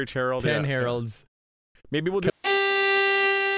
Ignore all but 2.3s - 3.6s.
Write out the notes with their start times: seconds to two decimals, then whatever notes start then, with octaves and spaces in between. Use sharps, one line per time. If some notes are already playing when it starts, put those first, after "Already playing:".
2.45 G4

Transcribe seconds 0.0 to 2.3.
each herald. Ten yeah. heralds. Maybe we'll do